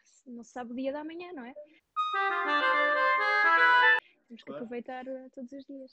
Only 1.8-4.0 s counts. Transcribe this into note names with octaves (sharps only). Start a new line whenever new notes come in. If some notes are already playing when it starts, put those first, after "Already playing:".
D#6
G4
F4
D4
C5
D5
C5
G#4
E4
B4
A5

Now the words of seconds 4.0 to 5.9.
Temos que claro. aproveitar todos os dias.